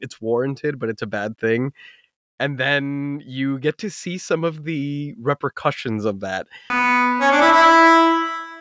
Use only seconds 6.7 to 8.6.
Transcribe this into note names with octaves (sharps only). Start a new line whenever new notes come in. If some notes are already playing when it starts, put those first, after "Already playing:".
Already playing: B3
C#4
D4
E4
E4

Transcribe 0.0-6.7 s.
It's warranted but it's a bad thing. And then you get to see some of the repercussions of that